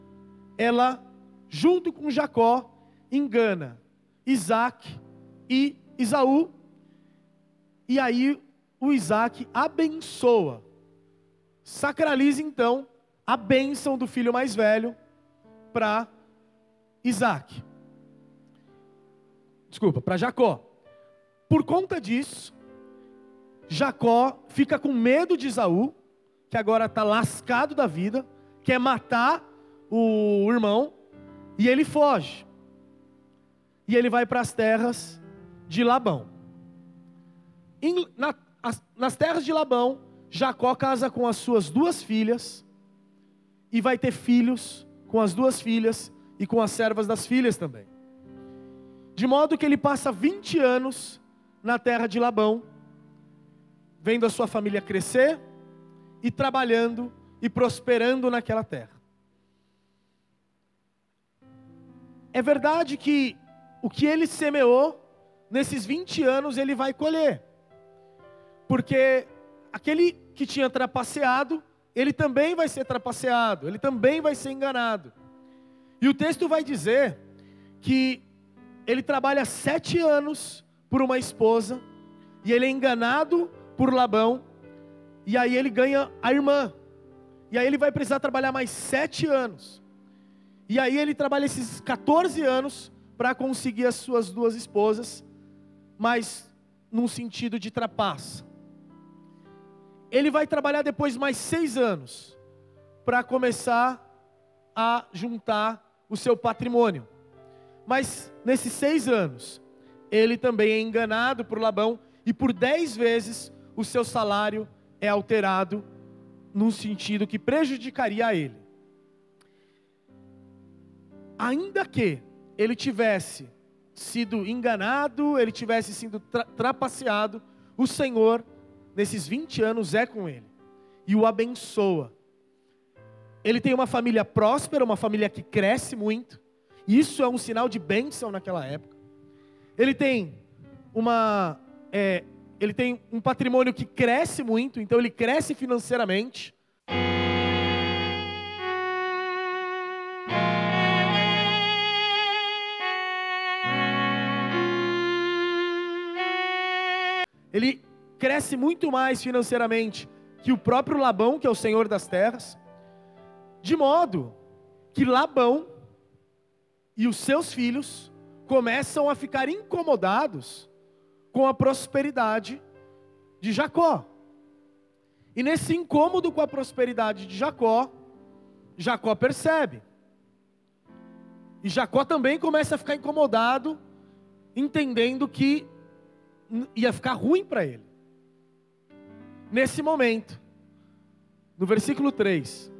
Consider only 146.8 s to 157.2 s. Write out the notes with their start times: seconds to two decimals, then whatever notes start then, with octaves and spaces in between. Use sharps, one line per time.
146.91 F#2 F3 B3 G#4
148.59 F#4
150.28 A#2 F3 G#3 F4
150.70 F#4
151.13 G#4
152.81 F#4
153.66 B2 G#3 C#4
154.50 F4
156.17 F#4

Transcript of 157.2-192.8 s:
Ele cresce muito mais financeiramente que o próprio Labão, que é o senhor das terras. De modo que Labão e os seus filhos começam a ficar incomodados com a prosperidade de Jacó. E nesse incômodo com a prosperidade de Jacó, Jacó percebe. E Jacó também começa a ficar incomodado, entendendo que ia ficar ruim para ele. Nesse momento, no versículo 3